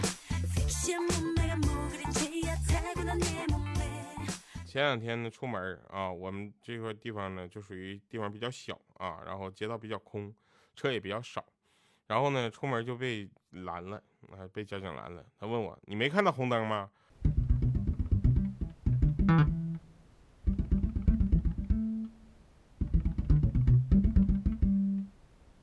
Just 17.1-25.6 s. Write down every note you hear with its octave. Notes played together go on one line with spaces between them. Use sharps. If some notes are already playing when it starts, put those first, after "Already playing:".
D3
B2
B2
B2
G2
E2
E2
G2
B2
G3
E3
B2
D3
G3
E3
D3
E3
G3
E3
G3
A3
G3
A3
G3
E3
E3
G3
A3
D3
E3
E3
D3
D3
A2
B2
B2
G3
A3
G3
G3
A3
G3